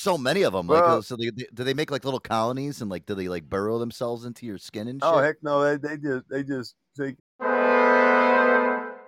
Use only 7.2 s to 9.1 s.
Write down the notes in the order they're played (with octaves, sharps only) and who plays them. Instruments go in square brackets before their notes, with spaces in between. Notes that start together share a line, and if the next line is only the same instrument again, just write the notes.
[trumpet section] G#3 A3 B3 A4 B4 C5